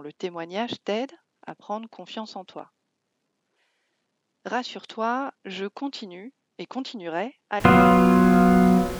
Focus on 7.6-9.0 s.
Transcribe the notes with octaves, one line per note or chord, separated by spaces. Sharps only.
F#3 B3 F4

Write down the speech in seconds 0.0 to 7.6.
le témoignage t'aide à prendre confiance en toi. Rassure-toi, je continue et continuerai à